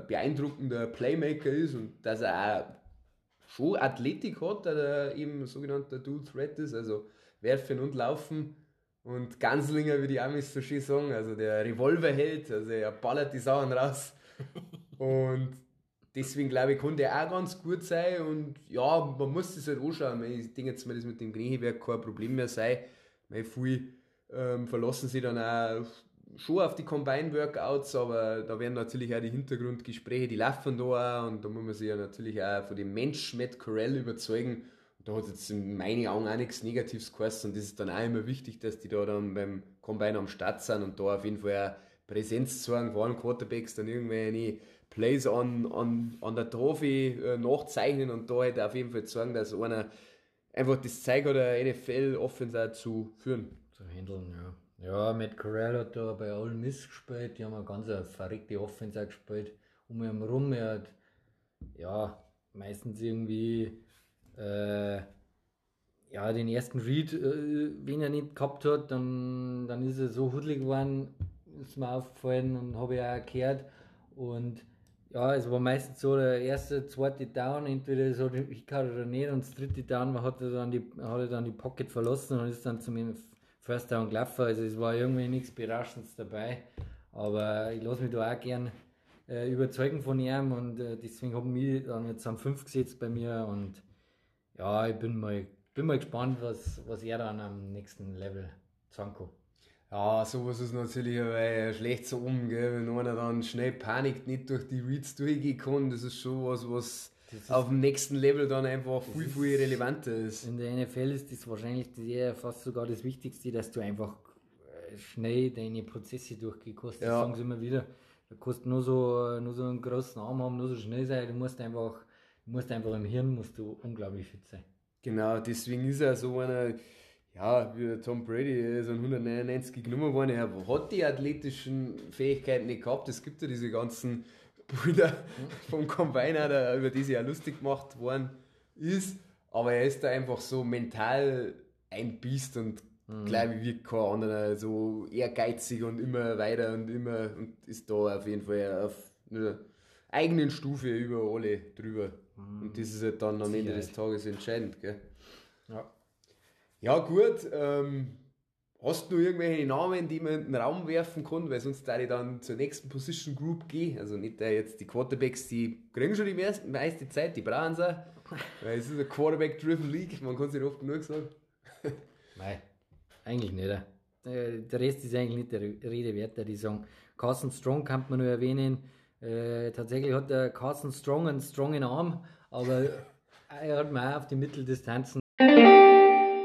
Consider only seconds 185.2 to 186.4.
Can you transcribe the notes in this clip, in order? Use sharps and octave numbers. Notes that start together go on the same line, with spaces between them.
C4
D4
A#3
G4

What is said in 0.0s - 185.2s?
ein beeindruckender Playmaker ist und dass er auch schon Athletik hat, dass er eben sogenannter Dual Threat ist, also werfen und laufen. Und Ganslinger, wie die Amis so schön sagen, also der Revolverheld, also er ballert die Sachen raus. und deswegen glaube ich, konnte er auch ganz gut sein. Und ja, man muss das halt anschauen. Ich denke jetzt mal, das mit dem Kniewerk kein Problem mehr sein. Weil viel ähm, verlassen sie dann auch schon auf die Combine-Workouts, aber da werden natürlich auch die Hintergrundgespräche, die laufen da auch und da muss man sich ja natürlich auch von dem Mensch Matt Corell überzeugen. Da hat jetzt in meinen Augen auch nichts Negatives geheißen und das ist dann auch immer wichtig, dass die da dann beim Combine am Start sind und da auf jeden Fall auch Präsenz zeigen, waren Quarterbacks dann irgendwelche Plays an, an, an der Trophy äh, nachzeichnen und da halt auf jeden Fall zeigen, dass einer einfach das Zeug hat, eine NFL-Offense zu führen. Zu handeln, ja. Ja, Matt Corral hat da bei Ole Miss gespielt, die haben eine ganz verrückte Offense gespielt. Um ihn herum, er hat ja meistens irgendwie äh, ja, den ersten Read, äh, wenn er nicht gehabt hat, dann, dann ist er so hudelig geworden, ist mir aufgefallen und habe auch gehört. Und ja, es war meistens so der erste, zweite Down, entweder so kann oder nicht, und das dritte Down hat er dann die, hat er dann die Pocket verlassen und ist dann zum First Down gelaufen. Also es war irgendwie nichts Berauschendes dabei. Aber ich lasse mich da auch gern äh, überzeugen von ihm und äh, deswegen haben wir dann jetzt am 5 gesetzt bei mir und ja, ich bin mal, bin mal gespannt, was, was er dann am nächsten Level sagen kann. Ja, sowas ist natürlich schlecht so um, gell? wenn einer dann schnell panikt, nicht durch die Reads durchgehen kann. Das ist schon was, was auf dem nächsten Level dann einfach viel, viel relevanter ist. In der NFL ist das wahrscheinlich die, fast sogar das Wichtigste, dass du einfach äh, schnell deine Prozesse. Das ja. sagen sie immer wieder. Du kannst nur so, nur so einen großen Arm haben, nur so schnell sein. Du musst einfach, musst einfach im Hirn musst du unglaublich fit sein. Genau, deswegen ist er so einer, ja, wie Tom Brady, so ein 199 genommen worden. Er hat die athletischen Fähigkeiten nicht gehabt. Es gibt ja diese ganzen Bilder vom Combiner, über die sich ja lustig gemacht worden ist. Aber er ist da einfach so mental ein Biest und mhm. glaube ich wie kein anderer, so ehrgeizig und immer weiter und immer und ist da auf jeden Fall auf einer eigenen Stufe über alle drüber. Mhm. Und das ist halt dann am Ende des Tages entscheidend. Gell? Ja. Ja, gut. Ähm, Hast du noch irgendwelche Namen, die man in den Raum werfen kann? Weil sonst da ich dann zur nächsten Position Group gehe. Also nicht der jetzt die Quarterbacks, die kriegen schon die meiste Zeit, die brauchen sie. Weil es ist eine Quarterback-driven League, man kann es nicht oft genug sagen. Nein, eigentlich nicht. Der Rest ist eigentlich nicht der Rede wert, die sagen. Carson Strong kann man nur erwähnen. Äh, tatsächlich hat der Carson Strong einen strongen Arm, aber er hat mir auch auf die Mitteldistanzen